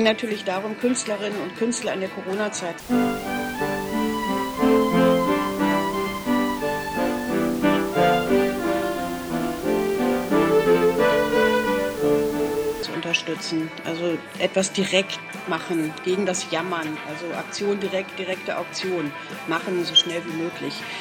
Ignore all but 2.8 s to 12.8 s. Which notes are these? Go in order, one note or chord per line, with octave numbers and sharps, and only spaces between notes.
D3 G3 B3 F5
D3 G3 B3 G5
D3 G3 B3 D4 A5
D3 A3 D4 B5
G3 C4
D3 A3 C4 C6
F3 A3 C4
G3 D4
E3 G3 D4 B5
G3 D4 C6
G3 B3 D4 B5
D3 G3 D4 A5
D3 F3 B3 D4
E3 G3 B3 D4
E3 G3 D4
D3 F3 B3 F5
G3 B3 D4 G4
E3 G3 D4 F4
F3 C4
E3 B3 D4 F4
F3 A3 D4 G4
F3 B3 D4
E3 G3 D4 A4
F3 C4
D3 A3 D4 B4
D3 A3 D4 B4
G3 D4 B4
D3 F3 A3 D4 A4
E3 B3 D4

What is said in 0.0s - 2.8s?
natürlich darum, Künstlerinnen und Künstler in der Corona-Zeit